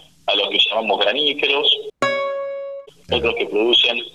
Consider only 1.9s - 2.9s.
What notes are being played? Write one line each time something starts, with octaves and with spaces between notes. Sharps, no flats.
C#5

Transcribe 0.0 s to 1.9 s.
a los que llamamos graníferos,